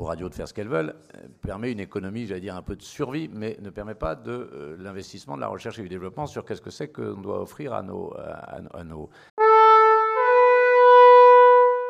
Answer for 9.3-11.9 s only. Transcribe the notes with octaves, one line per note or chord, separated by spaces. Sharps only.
A4
B4